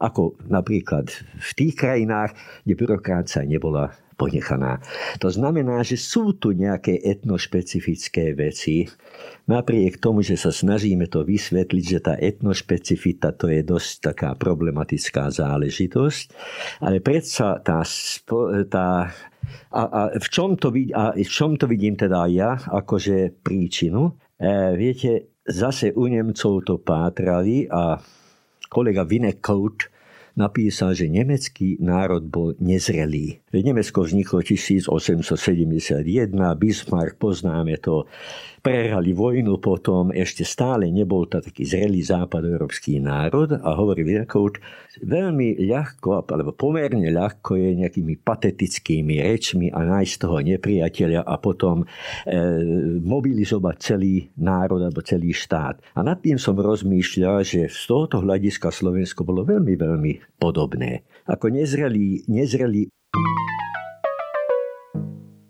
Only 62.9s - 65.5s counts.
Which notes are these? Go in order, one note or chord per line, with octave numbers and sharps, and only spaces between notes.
G#2 E3 C6 D6
B5 C#6
A#5 C6
A5 B5
G#5 A#5
E5 F#5
C#5 D#5
D5 E5
C5 D5
B4 C#5
G#2 D#3